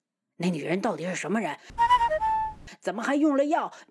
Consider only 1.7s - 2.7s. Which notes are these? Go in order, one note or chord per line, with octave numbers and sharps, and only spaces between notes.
A#5
B5
A#5
D#5
A5